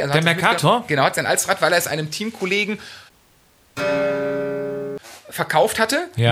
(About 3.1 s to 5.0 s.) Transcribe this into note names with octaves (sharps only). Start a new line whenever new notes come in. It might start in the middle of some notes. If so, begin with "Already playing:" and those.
C#3 F3 G3